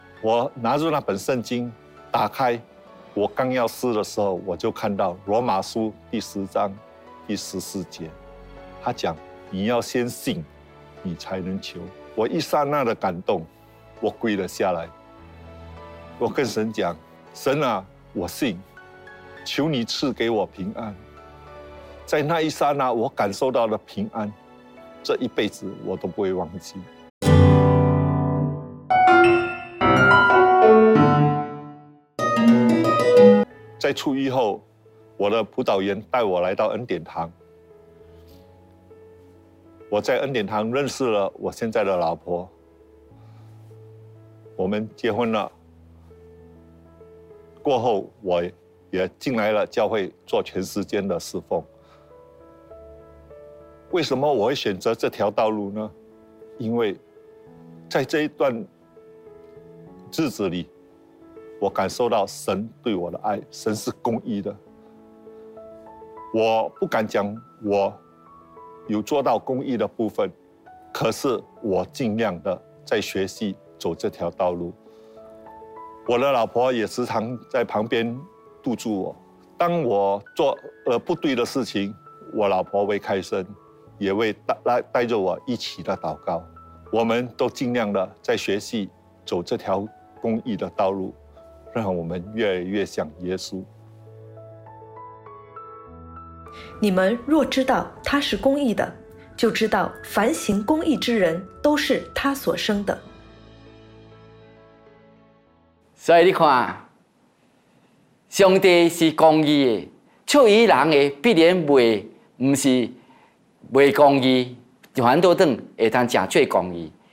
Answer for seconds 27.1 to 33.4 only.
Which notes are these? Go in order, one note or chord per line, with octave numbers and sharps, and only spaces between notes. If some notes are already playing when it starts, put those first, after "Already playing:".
F#2 D3 B3 G4 B4
F#5
F4
E7
C2
F6
B5
F#4
A3
D3
D#5
A#3
B2
E4
D#5
B4
G#3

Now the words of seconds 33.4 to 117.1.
在出狱后，我的辅导员带我来到恩典堂。我在恩典堂认识了我现在的老婆，我们结婚了。过后，我也进来了教会，做全时间的侍奉。”为什么我会选择这条道路呢？因为，在这一段日子里，我感受到神对我的爱，神是公义的。我不敢讲我有做到公义的部分，可是我尽量的在学习走这条道路。我的老婆也时常在旁边督促我。当我做了不对的事情，我老婆会开声，也会带来带着我一起的祷告。我们都尽量的在学习走这条公益的道路，让我们越来越像耶稣。你们若知道他是公益的，就知道凡行公益之人都是他所生的。所以你看，上帝是公义的，出于人的必然袂毋是袂公义，反倒等会当正最公义。